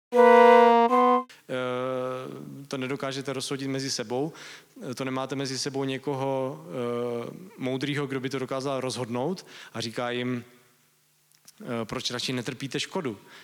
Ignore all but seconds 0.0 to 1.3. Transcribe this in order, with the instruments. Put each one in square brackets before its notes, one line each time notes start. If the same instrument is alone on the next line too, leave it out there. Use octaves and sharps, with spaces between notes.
[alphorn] A#3 [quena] B4
[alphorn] B3 [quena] C6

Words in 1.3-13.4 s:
e, to nedokážete rozsoudit mezi sebou, eh, to nemáte mezi sebou někoho e, moudrýho, kdo by to dokázal rozhodnout. A říká jim, e, proč radši netrpíte škodu.